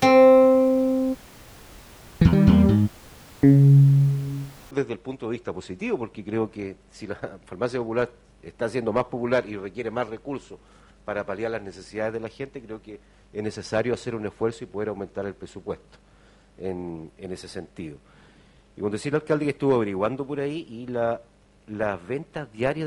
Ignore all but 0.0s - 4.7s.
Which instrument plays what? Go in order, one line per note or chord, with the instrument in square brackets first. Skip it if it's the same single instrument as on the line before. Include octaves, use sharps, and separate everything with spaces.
[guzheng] C4
[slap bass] E2 E3
[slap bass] D#3 [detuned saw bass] G3
[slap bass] E2 A3 A#3
G#2
[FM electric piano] C#3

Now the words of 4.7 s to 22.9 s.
desde el punto de vista positivo, porque creo que si la farmacia popular está siendo más popular y requiere más recursos para paliar las necesidades de la gente, creo que es necesario hacer un esfuerzo y poder aumentar el presupuesto en, en ese sentido. Y cuando decía el alcalde que estuvo averiguando por ahí y la, las ventas diarias